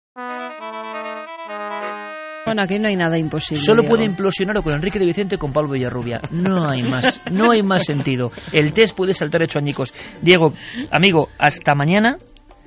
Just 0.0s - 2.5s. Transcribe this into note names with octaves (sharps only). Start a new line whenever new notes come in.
B3
D#4
E4
D#4
A3 E4
E4
E4
D#4
D#4
D#4
E4
E4
G#3 D#4
D#4
E4
F#3 B3 D#4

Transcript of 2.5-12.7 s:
bueno, aquí no hay nada imposible. Solo Diego. puede implosionar o con Enrique de Vicente o con Pablo Villarrubia. No hay más, no hay más sentido. El test puede saltar hecho añicos. Diego, amigo, hasta mañana,